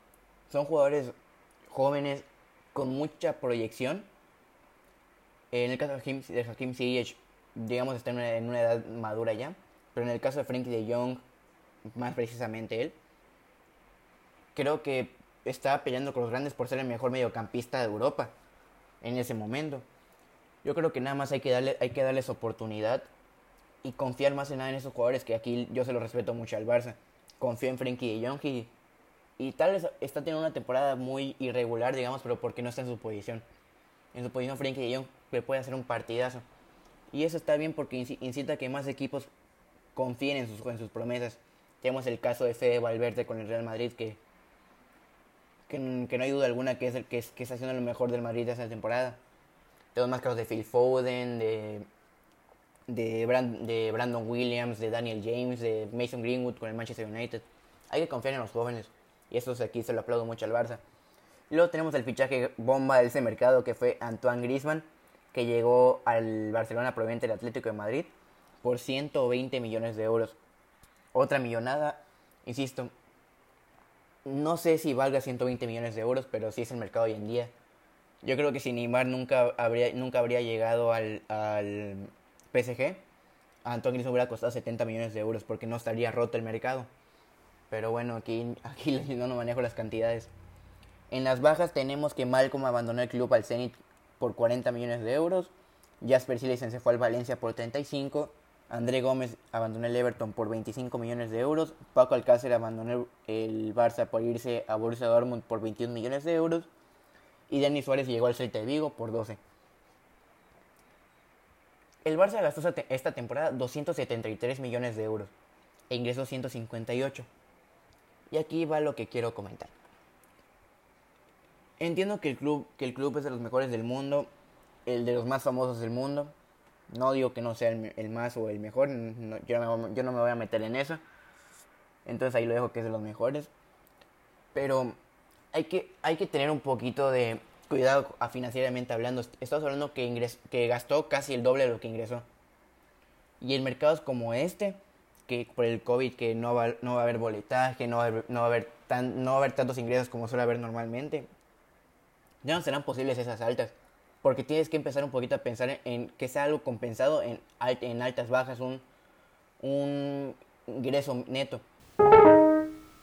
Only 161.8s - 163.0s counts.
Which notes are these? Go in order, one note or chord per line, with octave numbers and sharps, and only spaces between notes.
G#4
G#5
A4
G#4
D#4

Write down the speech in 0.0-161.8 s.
son jugadores jóvenes con mucha proyección. En el caso de Hakim, de Ziyech, digamos, está en una, edad madura ya, pero en el caso de Frenkie de Jong, más precisamente él, creo que estaba peleando con los grandes por ser el mejor mediocampista de Europa en ese momento. Yo creo que nada más hay que, darle, hay que darles oportunidad y confiar más en nada en esos jugadores que aquí yo se lo respeto mucho al Barça. Confío en Frenkie de Jong y, y tal vez está teniendo una temporada muy irregular, digamos, pero porque no está en su posición. En su posición Frenkie de Jong le puede hacer un partidazo. Y eso está bien porque incita a que más equipos confíen en sus, en sus promesas. Tenemos el caso de Fede Valverde con el Real Madrid que que, no hay duda alguna que es el que, que está haciendo lo mejor del Madrid esta temporada. De más caros de Phil Foden, de, de, de Brandon Williams, de Daniel James, de Mason Greenwood con el Manchester United. Hay que confiar en los jóvenes. Y eso aquí se lo aplaudo mucho al Barça. luego tenemos el fichaje bomba de ese mercado que fue Antoine Griezmann, que llegó al Barcelona proveniente del Atlético de Madrid por 120 millones de euros. Otra millonada, insisto, no sé si valga 120 millones de euros, pero sí es el mercado hoy en día. Yo creo que si Neymar nunca habría, nunca habría llegado al, al PSG, a Griezmann hubiera costado 70 millones de euros porque no estaría roto el mercado. Pero bueno, aquí, aquí no manejo las cantidades. En las bajas tenemos que Malcolm abandonó el club al Zenit por 40 millones de euros. Jasper Silesen se fue al Valencia por 35. André Gómez abandonó el Everton por 25 millones de euros. Paco Alcácer abandonó el Barça por irse a Borussia Dortmund por 21 millones de euros. Y Denis Suárez llegó al Celta de Vigo por 12. El Barça gastó esta temporada 273 millones de euros e ingresó 158. Y aquí va lo que quiero comentar. Entiendo que el club, que el club es de los mejores del mundo, el de los más famosos del mundo. No digo que no sea el, más o el mejor, yo, no, yo no me voy a meter en eso. Entonces ahí lo dejo que es de los mejores. Pero hay que, hay que tener un poquito de cuidado financieramente hablando. Estamos hablando que, que gastó casi el doble de lo que ingresó. Y en mercados como este, que por el COVID que no va, no va a haber boletaje, no va a haber, no va a haber, tan, no va a haber tantos ingresos como suele haber normalmente, ya no serán posibles esas altas. Porque tienes que empezar un poquito a pensar en, que sea algo compensado en, en altas, bajas, un, un ingreso neto,